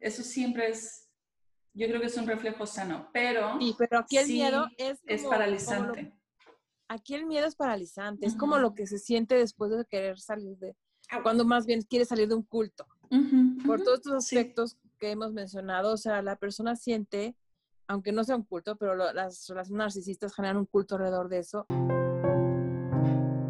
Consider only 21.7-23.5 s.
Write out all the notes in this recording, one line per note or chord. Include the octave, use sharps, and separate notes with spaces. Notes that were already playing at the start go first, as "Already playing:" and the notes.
Already playing: C3 F3
C5
C3 F3 C#5
C3 D#3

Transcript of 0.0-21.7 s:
Eso siempre es, yo creo que es un reflejo sano, pero... Sí, pero aquí el miedo es... es paralizante aquí el miedo es paralizante, es como lo que se siente después de querer salir de, ah, cuando más bien quiere salir de un culto. Por todos estos aspectos que hemos mencionado, o sea, la persona siente, aunque no sea un culto, pero las relaciones narcisistas generan un culto alrededor de eso,